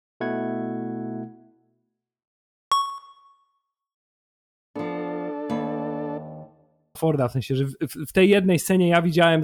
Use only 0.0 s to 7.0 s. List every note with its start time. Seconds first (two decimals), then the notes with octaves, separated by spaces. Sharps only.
0.20 B2 A3 E4 F#5 G#6
2.72 C#6
4.76 F3 B3 D4 A4
5.50 D#2 B4